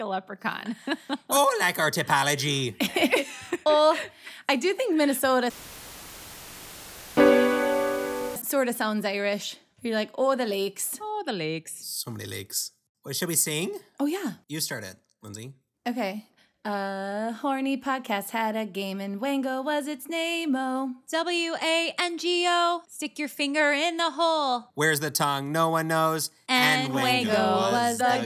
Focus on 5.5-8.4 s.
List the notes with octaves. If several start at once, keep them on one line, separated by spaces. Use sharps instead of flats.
B3 D4 G4 B4 C#5